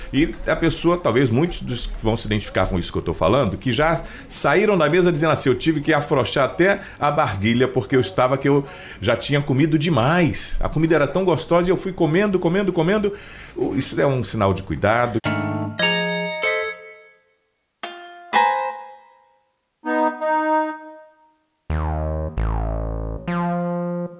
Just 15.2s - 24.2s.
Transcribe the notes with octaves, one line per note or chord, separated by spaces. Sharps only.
G#2 D#3 A3 D4 F6
F3 G#4 D#5 A#5 G#6 C#7
A4 C5 D#5 B6 C#7
F4
B4 C5 G#5 A#5
B3 D#4
D#4
D#2
A1
F3